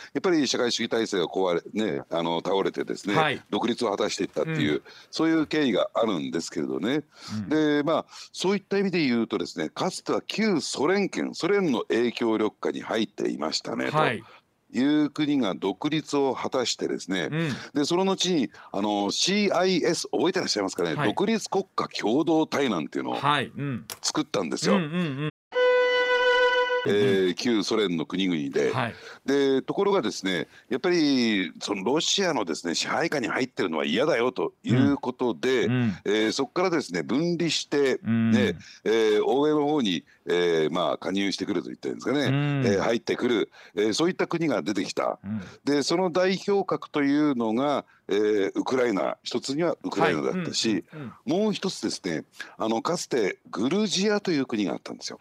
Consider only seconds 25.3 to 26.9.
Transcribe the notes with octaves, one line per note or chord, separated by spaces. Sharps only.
B4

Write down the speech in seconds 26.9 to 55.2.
旧ソ連の国々で。はい、でところがですねやっぱりそのロシアのですね支配下に入ってるのは嫌だよということで、うん、えー、そこからですね分離して、うん、ねえー、欧米の方に、えー、まあ加入してくると言ったんですかね、うん、えー、入ってくる、えー、そういった国が出てきた。でその代表格というのが、えー、ウクライナ一つにはウクライナだったし、はい。うんうん、もう一つですねあのかつてグルジアという国があったんですよ。